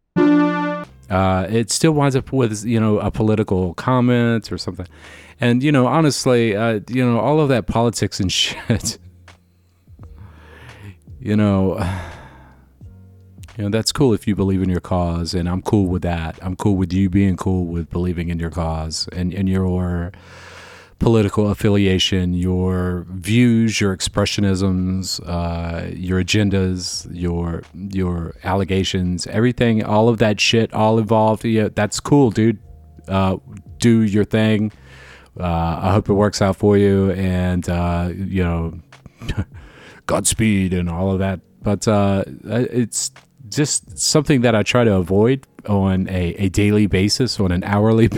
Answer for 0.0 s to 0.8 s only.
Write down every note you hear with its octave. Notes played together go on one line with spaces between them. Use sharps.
F3 D4 F4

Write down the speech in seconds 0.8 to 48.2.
uh, it still winds up with you know a political comment or something. And you know, honestly, uh, you know, all of that politics and shit. you know, You know, that's cool if you believe in your cause, and I'm cool with that. I'm cool with you being cool with believing in your cause and, and your political affiliation, your views, your expressionisms, uh, your agendas, your your allegations, everything, all of that shit, all involved. Yeah, that's cool, dude. Uh, do your thing. Uh, I hope it works out for you, and uh, you know, Godspeed and all of that. But uh, it's just something that I try to avoid on a, a daily basis, on an hourly